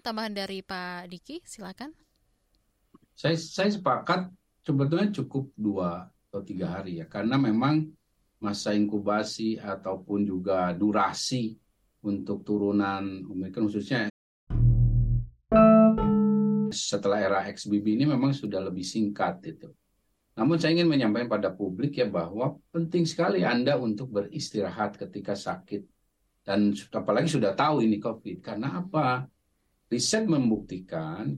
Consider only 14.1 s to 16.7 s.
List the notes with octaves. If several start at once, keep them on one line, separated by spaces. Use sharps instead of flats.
D#1 B1
E3 F#3 A3 E6
D3 G#3 A4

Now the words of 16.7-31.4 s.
setelah era XBB ini memang sudah lebih singkat itu. Namun saya ingin menyampaikan pada publik ya bahwa penting sekali Anda untuk beristirahat ketika sakit dan apalagi sudah tahu ini COVID. Karena apa? Riset membuktikan